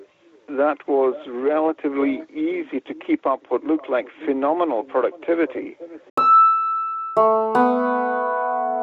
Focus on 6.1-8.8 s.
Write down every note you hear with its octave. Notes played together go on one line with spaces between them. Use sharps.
E6
A3
B3